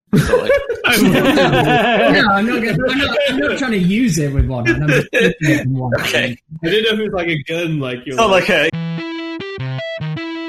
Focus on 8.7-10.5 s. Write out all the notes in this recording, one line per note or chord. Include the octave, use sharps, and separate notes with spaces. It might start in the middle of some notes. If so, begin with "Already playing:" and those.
E3
E4
G4
C3
E5
D#3
E4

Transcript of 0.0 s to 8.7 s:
But, like, no, I'm not, gonna, I'm, not, I'm not trying to use it with one hand. I'm just it in one okay. I didn't know if it was like a gun, like you're It's not like a